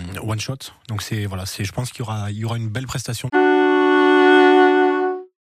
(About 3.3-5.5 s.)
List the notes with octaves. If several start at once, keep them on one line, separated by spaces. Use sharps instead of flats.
D4 F#4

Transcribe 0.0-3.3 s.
one shot. Donc c'est voilà c'est je pense qu'il y aura il y aura une belle prestation